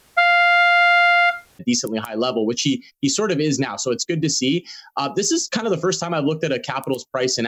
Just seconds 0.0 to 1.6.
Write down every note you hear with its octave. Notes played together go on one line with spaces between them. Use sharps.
F5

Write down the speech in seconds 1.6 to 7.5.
decently high level, which he he sort of is now. So it's good to see. Uh, this is kind of the first time I've looked at a Capitals price and